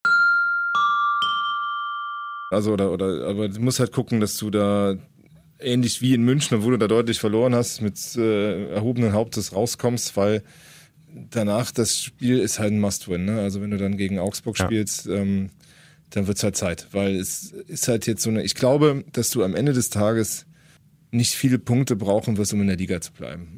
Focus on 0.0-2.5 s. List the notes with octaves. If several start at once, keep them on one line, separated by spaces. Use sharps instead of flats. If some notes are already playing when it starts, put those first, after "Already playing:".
F6
D6
G7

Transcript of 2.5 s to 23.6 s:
Also, oder, oder, aber du musst halt gucken, dass du da ähnlich wie in München, obwohl du da deutlich verloren hast, mit äh, erhobenen Hauptes rauskommst, weil danach das Spiel ist halt ein Must-Win. Ne? Also wenn du dann gegen Augsburg Ja. spielst, ähm, dann wird's halt Zeit. Weil es ist halt jetzt so eine, ich glaube, dass du am Ende des Tages nicht viele Punkte brauchen wirst, um in der Liga zu bleiben.